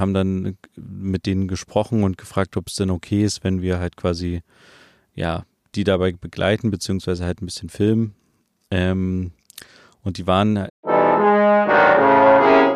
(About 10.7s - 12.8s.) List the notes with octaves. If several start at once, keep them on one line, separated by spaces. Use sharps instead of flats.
B2 E3 F3 G3 D#4 A4
G#3
A1 G2 A#2 D#3 D4 F#4
A2 C#3 F3
C3 F#3 A#3 C#4 E4 G#4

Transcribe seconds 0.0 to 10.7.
haben dann mit denen gesprochen und gefragt, ob es denn okay ist, wenn wir halt quasi ja, die dabei begleiten, beziehungsweise halt ein bisschen filmen. Ähm, und die waren